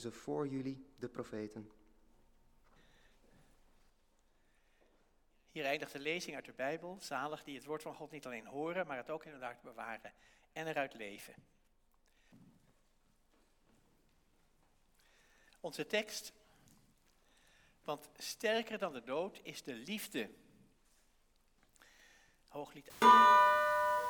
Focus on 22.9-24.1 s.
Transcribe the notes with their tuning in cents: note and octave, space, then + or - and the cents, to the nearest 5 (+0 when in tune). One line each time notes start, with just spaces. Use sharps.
B4 +0 D5 +40